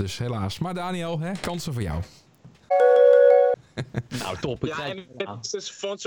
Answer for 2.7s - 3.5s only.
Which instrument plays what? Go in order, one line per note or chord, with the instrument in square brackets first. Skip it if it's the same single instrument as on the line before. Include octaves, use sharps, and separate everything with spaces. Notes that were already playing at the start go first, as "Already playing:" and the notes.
Already playing: [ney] C#5 [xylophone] F#5
[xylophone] B4
B4
B4
F#5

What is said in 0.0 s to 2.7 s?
Dus helaas. Maar Daniel, hè, kansen voor jou.